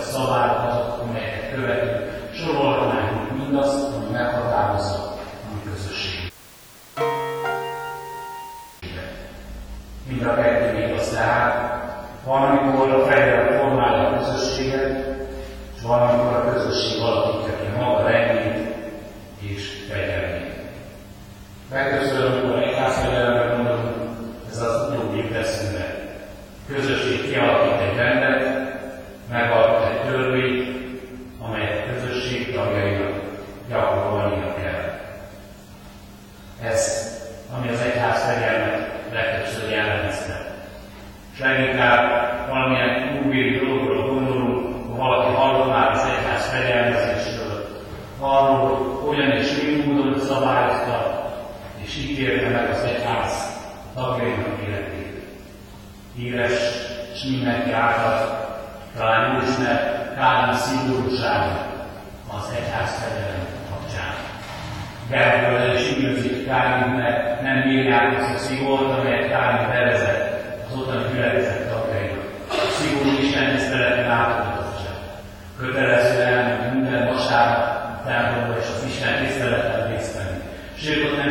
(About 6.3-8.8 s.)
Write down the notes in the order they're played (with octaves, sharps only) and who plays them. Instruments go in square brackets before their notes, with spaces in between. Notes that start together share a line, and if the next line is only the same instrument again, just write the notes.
[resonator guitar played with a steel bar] C#3 A#4 [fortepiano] E5 C6 [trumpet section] A#5
[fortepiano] G4 F5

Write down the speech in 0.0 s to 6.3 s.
szabályok azok, amelyeket követünk, sorolhatnánk mindazt, ami meghatározza.